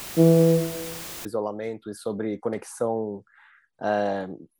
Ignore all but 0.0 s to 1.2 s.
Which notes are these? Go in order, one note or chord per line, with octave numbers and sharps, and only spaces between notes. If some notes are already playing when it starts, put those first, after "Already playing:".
E3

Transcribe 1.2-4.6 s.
isolamento e sobre conexão é,